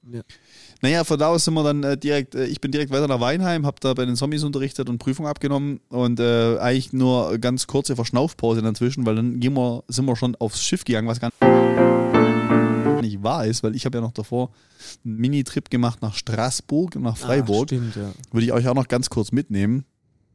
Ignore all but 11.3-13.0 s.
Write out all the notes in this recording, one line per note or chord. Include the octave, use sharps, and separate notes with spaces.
A#2 F3 C4 G4
A#2 F3 C4
A#2 A3 D4 A4
A#2 A3 D4
D3